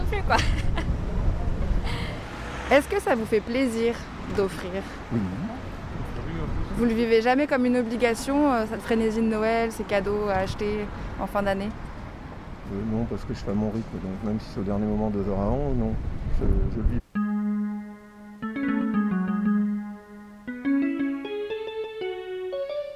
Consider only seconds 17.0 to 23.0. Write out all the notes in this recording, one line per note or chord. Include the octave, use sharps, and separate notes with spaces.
G#3
A3
C#4
B3
A3
A3
G#3
F#3
G#3
G#3
B3
C#4
E4
C#4
G#4
A4
A4
A4
F#4
C#5
D5